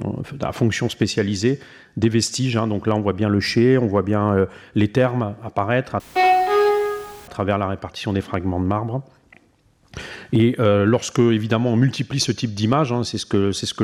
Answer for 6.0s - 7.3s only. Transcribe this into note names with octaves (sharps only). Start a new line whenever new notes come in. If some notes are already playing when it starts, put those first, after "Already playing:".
F#4
G#4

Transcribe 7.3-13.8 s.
travers la répartition des fragments de marbre. Et lorsque, évidemment, on multiplie ce type d'images, hein, c'est ce que, c'est ce que